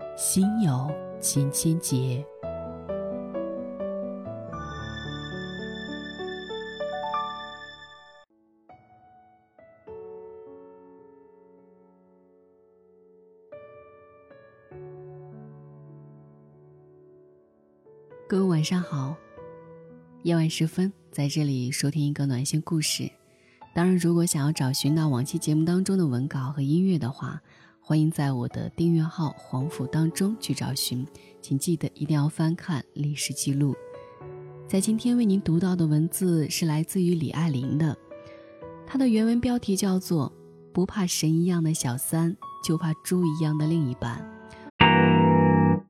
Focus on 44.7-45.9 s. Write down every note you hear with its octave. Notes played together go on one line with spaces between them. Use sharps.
G2 E3 A#3 F#4 A#5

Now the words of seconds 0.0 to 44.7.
《心有千千结》。各位晚上好，夜晚时分，在这里收听一个暖心故事。当然，如果想要找寻到往期节目当中的文稿和音乐的话，欢迎在我的订阅号“黄甫”当中去找寻。请记得一定要翻看历史记录。在今天为您读到的文字是来自于李爱玲的，她的原文标题叫做《不怕神一样的小三，就怕猪一样的另一半》。